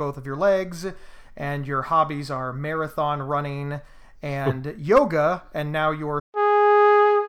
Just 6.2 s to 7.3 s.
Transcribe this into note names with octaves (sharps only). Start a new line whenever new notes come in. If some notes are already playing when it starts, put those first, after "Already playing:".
G#4